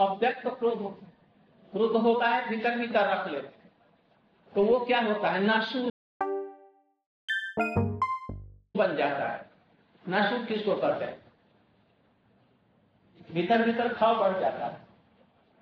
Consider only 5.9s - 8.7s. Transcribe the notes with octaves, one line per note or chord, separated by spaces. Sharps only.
D4 G4
G6 A6
A3 D#4 F5 D#7
D2 G2 G#3 A#3
C6
G1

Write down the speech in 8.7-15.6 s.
बन जाता है। नासूर किसको करते हैं? भीतर भीतर खाव बढ़ जाता है।